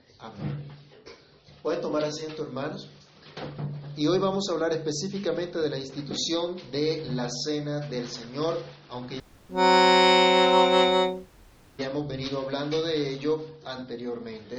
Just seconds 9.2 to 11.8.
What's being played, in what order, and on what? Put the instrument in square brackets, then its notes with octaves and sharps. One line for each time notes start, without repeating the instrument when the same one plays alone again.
[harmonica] F#3 C4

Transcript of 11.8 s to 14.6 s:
ya hemos venido hablando de ello anteriormente.